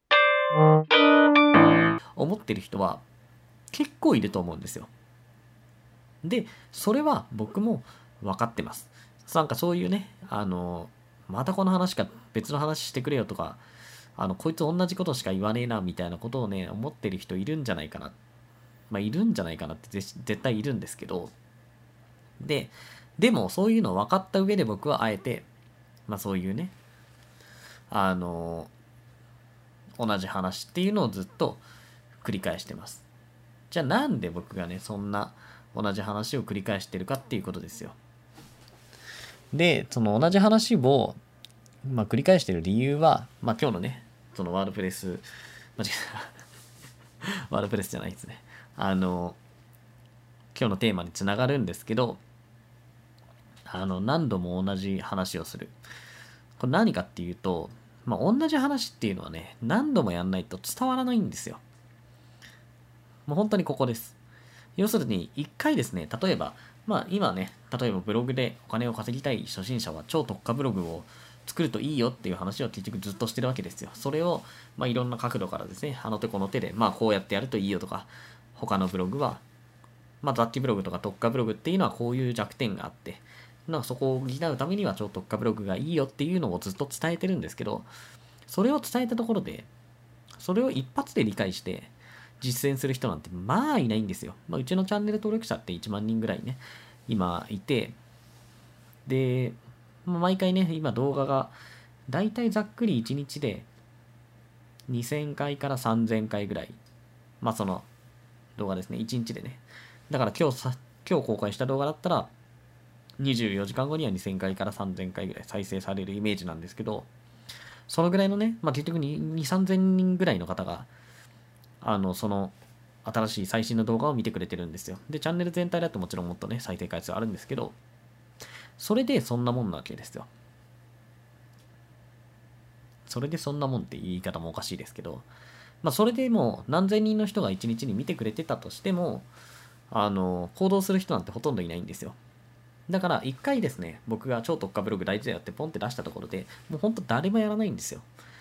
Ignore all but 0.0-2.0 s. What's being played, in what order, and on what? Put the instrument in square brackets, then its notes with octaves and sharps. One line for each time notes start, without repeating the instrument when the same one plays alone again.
[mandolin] C5 D5
[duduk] D#3
[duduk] D4 [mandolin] A#4 B4 D#5
[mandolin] D6
[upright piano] A1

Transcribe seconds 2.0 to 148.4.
思ってる人は、結構いると思うんですよ。で、それは僕も分かってます。なんかそういうね、あの、またこの話か別の話してくれよとか、あの、こいつ同じことしか言わねえな、みたいなことをね、思ってる人いるんじゃないかな。まあ、いるんじゃないかなって絶絶対いるんですけど、で、でもそういうのを分かった上で僕はあえて、まあそういうね、あの、同じ話っていうのをずっと繰り返してます。じゃあなんで僕がね、そんな同じ話を繰り返してるかっていうことですよ。で、その同じ話を、まあ、繰り返してる理由は、まあ今日のね、そのワードプレス、間違えた。ワードプレスじゃないですね。あの、今日のテーマにつながるんですけど、あの、何度も同じ話をする。これ何かっていうと、まあ、同じ話っていうのはね、何度もやんないと伝わらないんですよ。もう本当にここです。要するに、一回ですね、例えば、まあ今ね、例えばブログでお金を稼ぎたい初心者は超特化ブログを作るといいよっていう話を結局ずっとしてるわけですよ。それを、まあいろんな角度からですね、あの手この手で、まあこうやってやるといいよとか、他のブログは、まあ雑記ブログとか特化ブログっていうのはこういう弱点があって、なんかそこを補うためには超特化ブログがいいよっていうのをずっと伝えてるんですけど、それを伝えたところで、それを一発で理解して実践する人なんてまあいないんですよ。まあ、うちのチャンネル登録者って1万人ぐらいね、今いて、で、毎回ね、今動画が、だいたいざっくり1日で 2000回から3000回ぐらい。まあその 動画ですね、1日でね。だから今日さ、今日公開した動画だったら、24時間後には2000回から3000回ぐらい再生されるイメージなんですけど、そのぐらいのね、まあ、結局2、3000人ぐらいの方が、あの、その、新しい最新の動画を見てくれてるんですよ。で、チャンネル全体だともちろんもっとね、再生回数あるんですけど、それでそんなもんなわけですよ。それでそんなもんって言い方もおかしいですけど、まあ、それでも何千人の人が1日に見てくれてたとしても、あの、行動する人なんてほとんどいないんですよ。だから一回ですね、僕が超特化ブログ大事だよってポンって出したところで、もう本当誰もやらないんですよ。